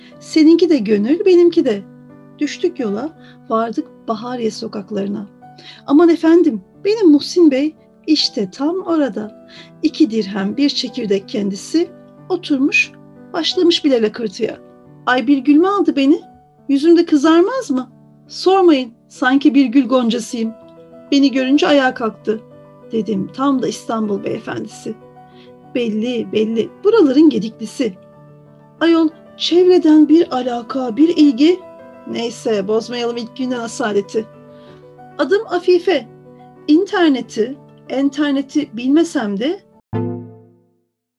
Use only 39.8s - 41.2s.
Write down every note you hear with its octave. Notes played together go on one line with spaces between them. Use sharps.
A2 F3 B3 F4 A4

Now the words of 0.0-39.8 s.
Seninki de gönül, benimki de. Düştük yola, vardık Bahariye sokaklarına. Aman efendim, benim Muhsin Bey işte tam orada. İki dirhem bir çekirdek kendisi oturmuş başlamış bile lakırtıya. Ay bir gül mü aldı beni? Yüzümde kızarmaz mı? Sormayın sanki bir gül goncasıyım. Beni görünce ayağa kalktı. Dedim tam da İstanbul beyefendisi. Belli belli buraların gediklisi. Ayol çevreden bir alaka bir ilgi. Neyse bozmayalım ilk günden asaleti. Adım Afife. İnterneti, enterneti bilmesem de